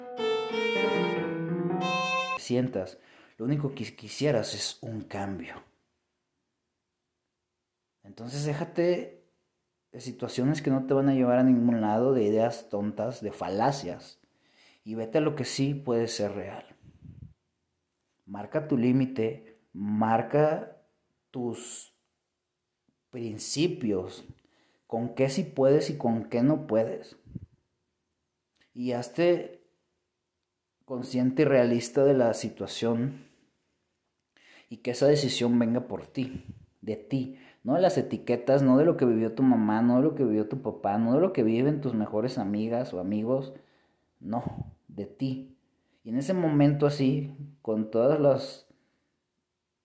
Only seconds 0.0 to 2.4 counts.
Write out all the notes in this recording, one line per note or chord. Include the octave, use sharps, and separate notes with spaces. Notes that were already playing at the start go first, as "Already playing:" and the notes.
Already playing: B3
A#3 A4
A3 A#4
G3
G#3
F3
E3
F3
F3
F#3
C5